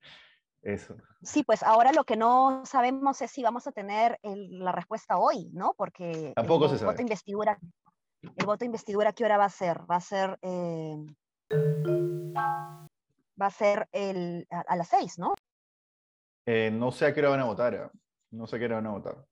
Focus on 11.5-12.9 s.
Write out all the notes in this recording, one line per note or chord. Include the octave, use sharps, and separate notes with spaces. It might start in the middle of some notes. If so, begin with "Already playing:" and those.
D3 D#3 A4
F4 D#5
F5 G#5 A5 C#6 E6 G6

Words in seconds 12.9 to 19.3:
va a ser el, a, a las seis, ¿no? Eh, no sé a qué hora van a votar. ¿eh? No sé a qué hora van a votar.